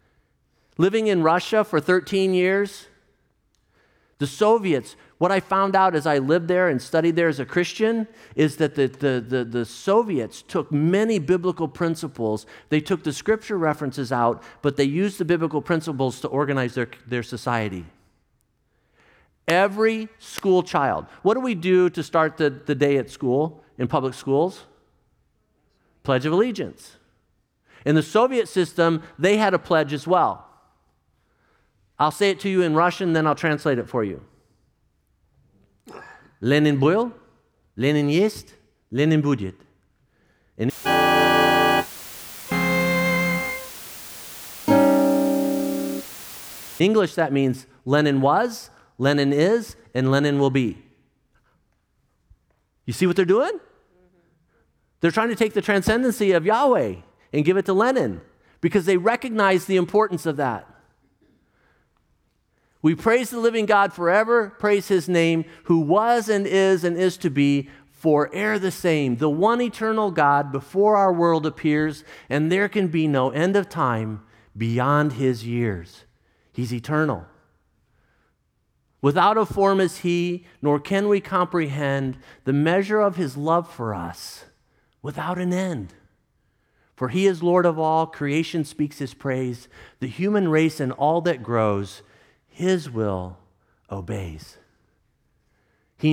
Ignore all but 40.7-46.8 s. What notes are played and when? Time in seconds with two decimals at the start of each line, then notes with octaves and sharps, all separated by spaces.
40.85 F2 D3 G4 G#5 F#6
42.51 C#2 F3 C4 G#4 C5 C7
44.68 G3 C#4 D#4